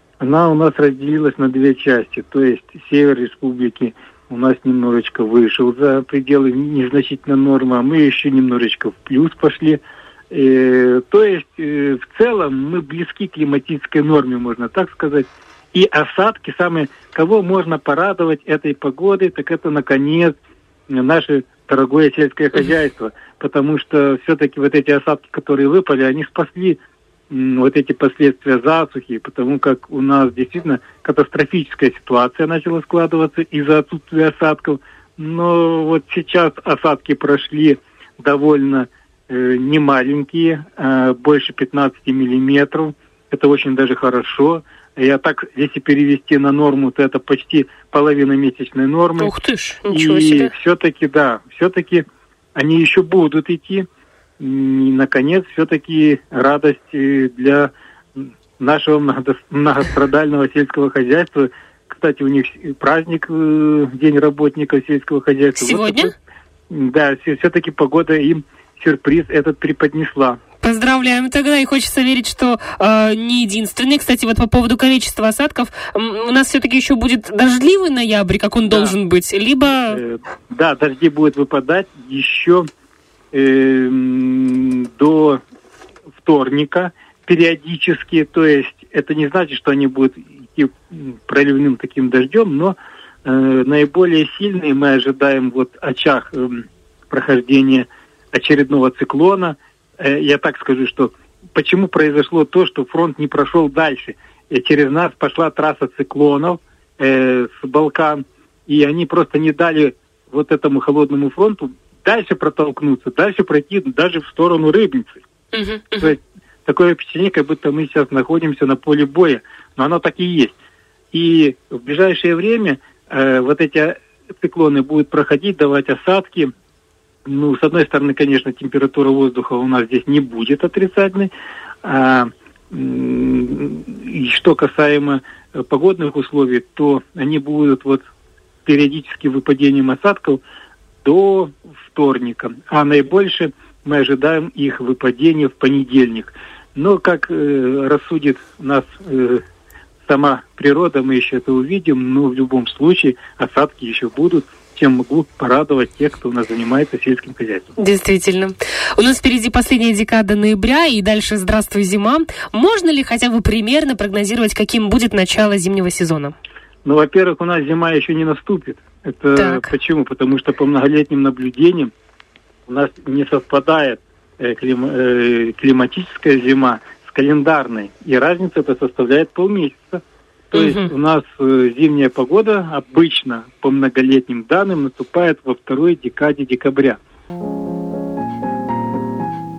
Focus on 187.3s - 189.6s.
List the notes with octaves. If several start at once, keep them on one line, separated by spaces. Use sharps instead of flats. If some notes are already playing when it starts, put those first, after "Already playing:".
Already playing: F3
G#3 C#4
F3
G#3 C#4
A#2 G#5
G3 C4 G#5
A#2 A#5
G3 C4 A#5
E3 G#5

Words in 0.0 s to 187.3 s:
Она у нас разделилась на две части. То есть север республики у нас немножечко вышел за пределы незначительно нормы, а мы еще немножечко в плюс пошли. Э, то есть э, в целом мы близки к климатической норме, можно так сказать. И осадки, самые, кого можно порадовать этой погодой, так это, наконец, наше дорогое сельское хозяйство. Потому что все-таки вот эти осадки, которые выпали, они спасли вот эти последствия засухи, потому как у нас действительно катастрофическая ситуация начала складываться из-за отсутствия осадков. Но вот сейчас осадки прошли довольно Э, не маленькие, а больше 15 миллиметров. Это очень даже хорошо. Я так, если перевести на норму, то это почти половина месячной нормы. Ух ты ж, ничего И себе. все-таки, да, все-таки они еще будут идти. И, наконец, все-таки радость для нашего многострадального сельского хозяйства. Кстати, у них праздник, э, День работников сельского хозяйства. Сегодня? Вот да, все-таки погода им сюрприз этот преподнесла. Поздравляем тогда, и хочется верить, что э, не единственный. Кстати, вот по поводу количества осадков, у нас все-таки еще будет дождливый ноябрь, как он да. должен быть, либо... Э, да, дожди будут выпадать еще э, до вторника периодически, то есть это не значит, что они будут идти проливным таким дождем, но э, наиболее сильные мы ожидаем вот очаг э, прохождения очередного циклона. Э, я так скажу, что почему произошло то, что фронт не прошел дальше. И через нас пошла трасса циклонов э, с Балкан, и они просто не дали вот этому холодному фронту дальше протолкнуться, дальше пройти даже в сторону Рыбницы. Uh-huh, uh-huh. То есть такое впечатление, как будто мы сейчас находимся на поле боя, но оно так и есть. И в ближайшее время э, вот эти циклоны будут проходить, давать осадки, ну, с одной стороны, конечно, температура воздуха у нас здесь не будет отрицательной. А, и что касаемо э, погодных условий, то они будут вот периодически выпадением осадков до вторника. А наибольше мы ожидаем их выпадения в понедельник. Но как э, рассудит нас э, сама природа, мы еще это увидим, но в любом случае осадки еще будут чем могу порадовать тех, кто у нас занимается сельским хозяйством. Действительно. У нас впереди последняя декада ноября и дальше «Здравствуй, зима». Можно ли хотя бы примерно прогнозировать, каким будет начало зимнего сезона? Ну, во-первых, у нас зима еще не наступит. Это так. почему? Потому что по многолетним наблюдениям у нас не совпадает э, клим, э, климатическая зима с календарной. И разница это составляет полмесяца. То угу. есть у нас э, зимняя погода обычно по многолетним данным наступает во второй декаде декабря.